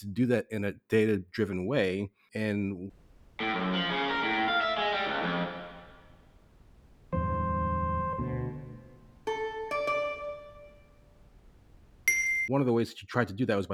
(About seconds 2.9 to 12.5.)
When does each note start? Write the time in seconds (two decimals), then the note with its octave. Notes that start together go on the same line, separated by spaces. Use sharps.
3.40 A2
3.53 F#2
3.74 F3
3.90 C#3
4.09 A#4
4.23 A2
4.48 F5
4.61 E5
4.78 G#3
4.92 G3
5.06 C#2
5.22 F2
7.13 D1 E2 G2 C5
8.18 D2 B2
9.27 A4
9.71 D5
9.87 D5
12.08 C7